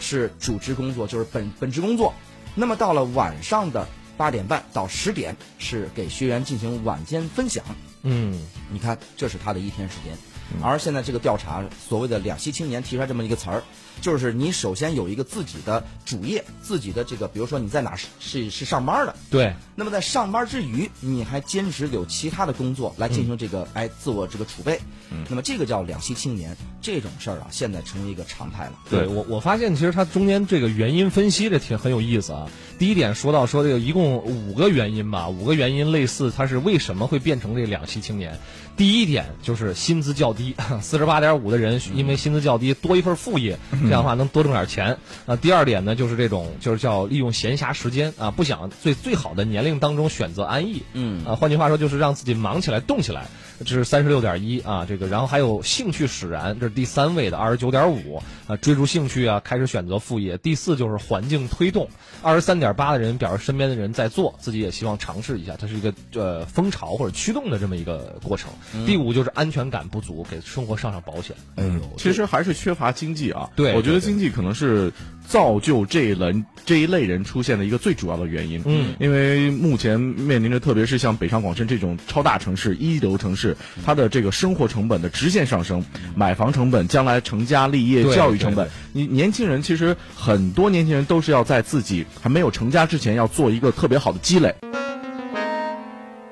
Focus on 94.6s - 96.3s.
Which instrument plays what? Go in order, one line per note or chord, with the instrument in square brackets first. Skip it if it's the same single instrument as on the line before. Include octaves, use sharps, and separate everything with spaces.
[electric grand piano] A#3
[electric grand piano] B3 [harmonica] C#4
[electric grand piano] C4
C4
B3
[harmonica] G#3 D#4 [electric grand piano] A3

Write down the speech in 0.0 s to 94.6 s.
是主职工作，就是本本职工作。那么到了晚上的八点半到十点，是给学员进行晚间分享。嗯，你看，这是他的一天时间。而现在这个调查，所谓的两栖青年提出来这么一个词儿。就是你首先有一个自己的主业，自己的这个，比如说你在哪是是上班的，对。那么在上班之余，你还兼职有其他的工作来进行这个哎自我这个储备。嗯。那么这个叫两栖青年，这种事儿啊，现在成为一个常态了。对我我发现其实它中间这个原因分析的挺很有意思啊。第一点说到说这个一共五个原因吧，五个原因类似它是为什么会变成这两栖青年。第一点就是薪资较低， 四十八点五的人因为薪资较低多一份副业。这样的话能多挣点钱。那第二点呢，就是这种就是叫利用闲暇时间啊，不想最最好的年龄当中选择安逸。嗯啊，换句话说就是让自己忙起来、动起来，这是三十六点一啊。这个然后还有兴趣使然，这是第三位的二十九点五啊，追逐兴趣啊，开始选择副业。第四就是环境推动，二十三点八的人表示身边的人在做，自己也希望尝试一下，它是一个呃风潮或者驱动的这么一个过程。第五就是安全感不足，给生活上上保险。哎呦，其实还是缺乏经济啊。对我觉得经济可能是造就这一轮这一类人出现的一个最主要的原因。嗯，因为目前面临着，特别是像北上广深这种超大城市、一流城市，它的这个生活成本的直线上升，买房成本、将来成家立业、教育成本，你年轻人其实很多年轻人都是要在自己还没有成家之前要做一个特别好的积累。